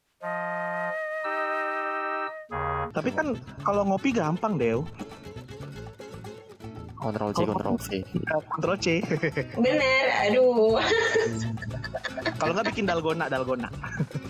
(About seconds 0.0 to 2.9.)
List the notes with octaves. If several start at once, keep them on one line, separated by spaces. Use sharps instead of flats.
F3 D#5
D#4 G4 E6
D#2 C#3 G#4